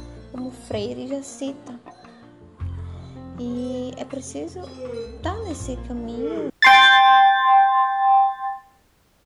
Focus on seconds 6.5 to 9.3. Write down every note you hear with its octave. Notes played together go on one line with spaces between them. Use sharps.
G5 C6 A6